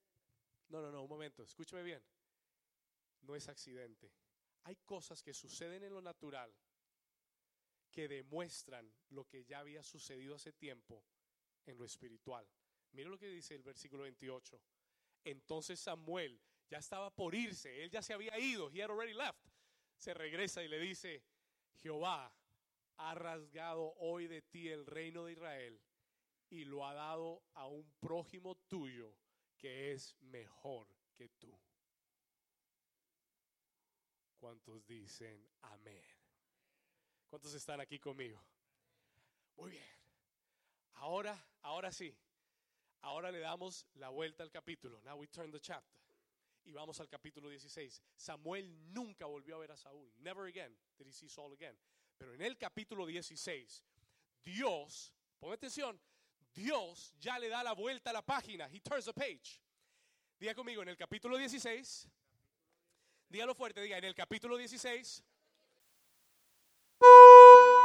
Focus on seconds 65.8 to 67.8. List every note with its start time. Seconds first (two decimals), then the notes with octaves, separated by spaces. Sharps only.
67.02 B4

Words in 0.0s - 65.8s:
No, no, no, un momento, escúcheme bien. No es accidente. Hay cosas que suceden en lo natural que demuestran lo que ya había sucedido hace tiempo en lo espiritual. Mira lo que dice el versículo 28. Entonces Samuel ya estaba por irse, él ya se había ido, he had already left. Se regresa y le dice, Jehová ha rasgado hoy de ti el reino de Israel y lo ha dado a un prójimo tuyo que es mejor que tú. ¿Cuántos dicen amén? ¿Cuántos están aquí conmigo? Muy bien. Ahora, ahora sí. Ahora le damos la vuelta al capítulo. Now we turn the chapter. Y vamos al capítulo 16. Samuel nunca volvió a ver a Saúl. Never again did he see Saul again. Pero en el capítulo 16, Dios, pon atención, Dios ya le da la vuelta a la página. He turns the page. Diga conmigo, en el capítulo 16, dígalo fuerte, diga, en el capítulo 16,